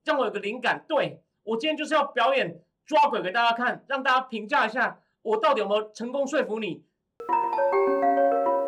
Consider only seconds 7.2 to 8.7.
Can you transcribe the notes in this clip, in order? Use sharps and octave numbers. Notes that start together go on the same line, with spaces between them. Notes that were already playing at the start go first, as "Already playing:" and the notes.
Already playing: A#4
F4 A#5
F4
A5
C#5
G4 G5
C#4
C#4 F5
C#5
A#4
F4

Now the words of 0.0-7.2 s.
让我有个灵感，对我今天就是要表演抓鬼给大家看，让大家评价一下我到底有没有成功说服你，